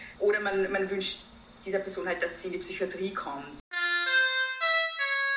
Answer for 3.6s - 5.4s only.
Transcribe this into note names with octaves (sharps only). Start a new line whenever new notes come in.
F4
C5
E5
C#5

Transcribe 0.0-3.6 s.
Oder man, man wünscht dieser Person halt, dass sie in die Psychiatrie kommt.